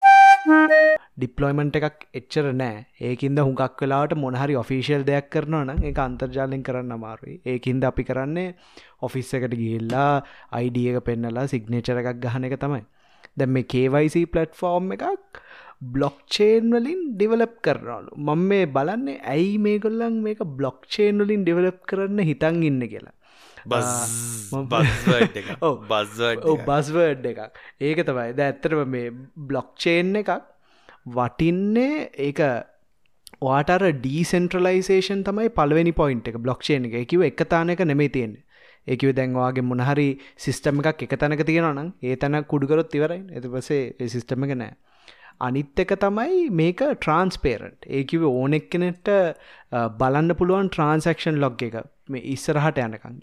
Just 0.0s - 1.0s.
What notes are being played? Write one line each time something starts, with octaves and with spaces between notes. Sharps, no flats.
G5
D#4
D#5